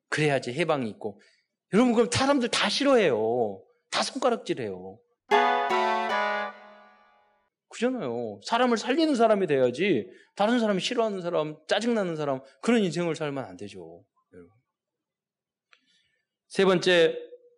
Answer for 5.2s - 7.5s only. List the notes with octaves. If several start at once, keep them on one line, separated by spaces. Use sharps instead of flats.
B3 G#4 C#5 F5 A5
A3 F#4 C#5 F5 B5
G#3 B4 D5 F#5